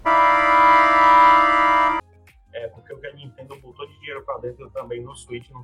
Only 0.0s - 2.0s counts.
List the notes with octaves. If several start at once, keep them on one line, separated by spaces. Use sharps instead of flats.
D#4 E4 D5 E5 F5 B5